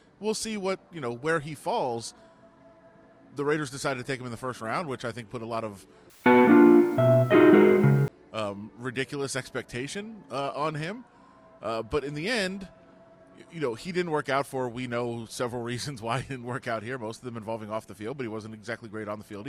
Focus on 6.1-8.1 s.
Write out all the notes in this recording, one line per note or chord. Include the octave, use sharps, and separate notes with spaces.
B3 F#4 B4 F#5 A5
A#3 D4 F4
B2 E5
D#4 F4 F#4 G#4 D#5
G#3 F#4 G#4 A#4 C5
C#3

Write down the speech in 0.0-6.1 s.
We'll see what you know where he falls. The Raiders decided to take him in the first round, which I think put a lot of